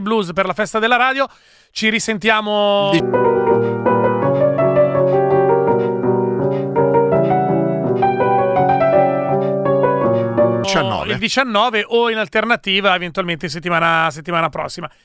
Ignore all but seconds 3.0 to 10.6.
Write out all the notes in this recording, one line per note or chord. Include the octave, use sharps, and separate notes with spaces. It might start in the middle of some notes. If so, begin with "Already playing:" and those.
Already playing: B2 G3 G4
B2 G3 B4
A#4
G4
A#2 G3 A#4
A#2 G3 B4
B4
C#3 F#3 C#5
D5
C#3 F#3 E5
D5
C#3 F#3 C#5
G4
C#3 F#3 G4
A#4
B2 G3 A#4
B2 G3
C#3 G3
C#3 G3 A#4
A#4
C#3 E3 G3 E5
F#5
C#3 E3 G3
B2 G3
G5
B2 G3 B4
C#5
C#3 F#3 F#5
G5
E5
C#3 F#3 D5
C#3 G3
C#3 G3 C#5
B4
A#2 F#3 C#5
A#2 F#3 D5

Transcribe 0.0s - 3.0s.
Blues per la festa della radio. Ci risentiamo Il